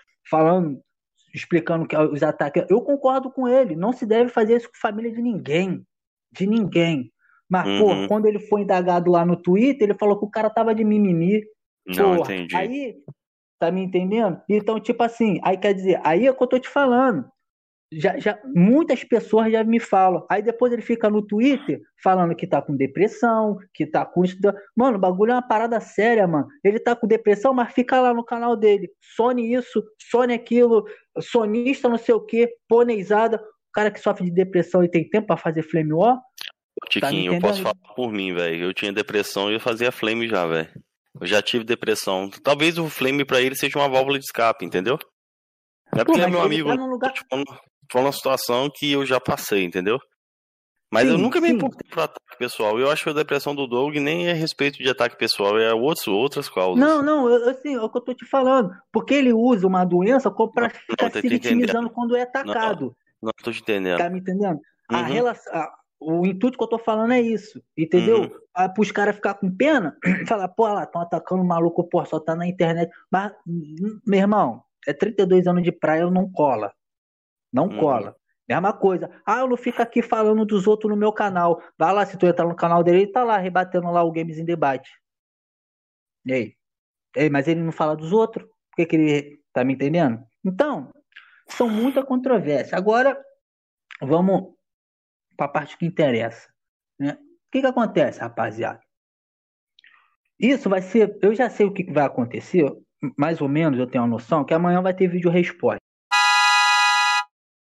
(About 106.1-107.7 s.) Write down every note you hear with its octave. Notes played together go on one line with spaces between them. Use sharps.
G#5 B5 D#6 F6